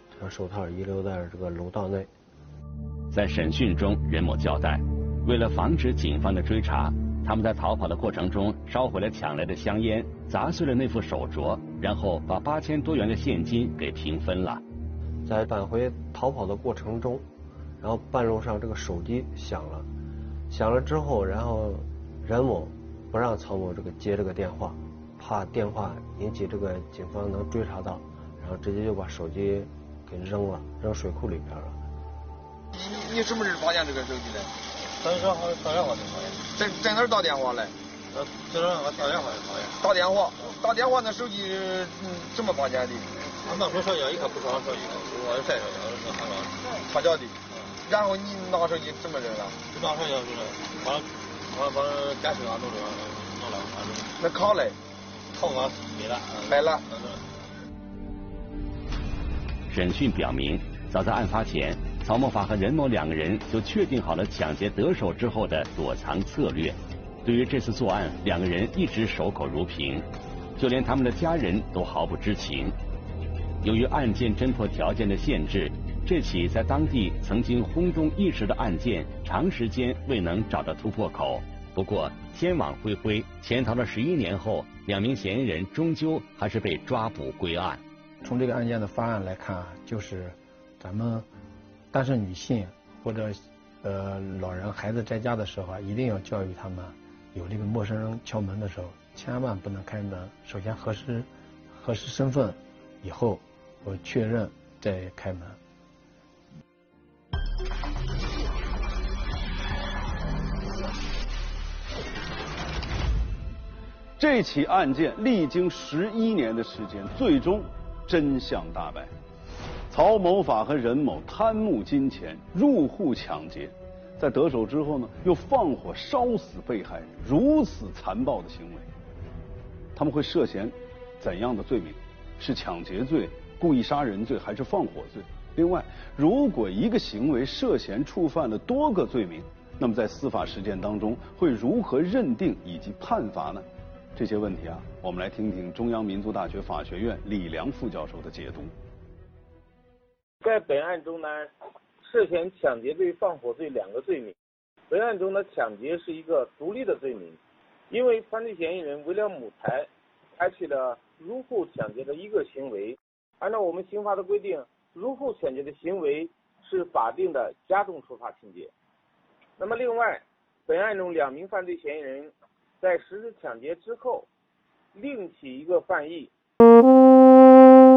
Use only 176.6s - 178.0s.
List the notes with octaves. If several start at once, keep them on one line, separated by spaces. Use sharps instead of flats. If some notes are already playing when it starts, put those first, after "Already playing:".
Already playing: A#3
C4